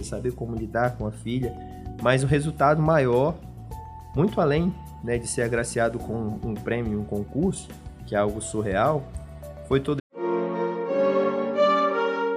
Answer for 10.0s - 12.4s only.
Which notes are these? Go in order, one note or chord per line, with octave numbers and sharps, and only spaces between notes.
F3 A3 C#4 A#4
A#4
D3 G3 A#3 C#4 C#5
G3 C#4 D5
A#4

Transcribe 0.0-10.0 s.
saber como lidar com a filha, mas o resultado maior, muito além né, de ser agraciado com um prêmio, um concurso, que é algo surreal, foi todo